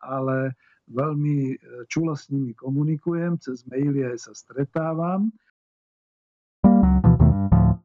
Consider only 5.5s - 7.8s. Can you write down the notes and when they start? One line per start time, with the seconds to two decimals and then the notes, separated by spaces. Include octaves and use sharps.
6.64 G3 A#3
6.82 C#2 F#3
7.04 D2 B2 E3 F3
7.19 D#2 B2 D#3 A3
7.31 G2
7.52 D2 A2 F3